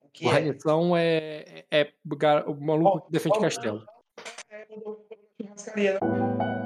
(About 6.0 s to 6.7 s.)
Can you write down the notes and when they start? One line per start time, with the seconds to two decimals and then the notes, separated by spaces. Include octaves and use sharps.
6.01 A2 G3 B3 F#5
6.20 G5
6.40 F#5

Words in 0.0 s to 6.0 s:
Que é? Guarnição é, é, é o maluco que defende castelo. É eu né?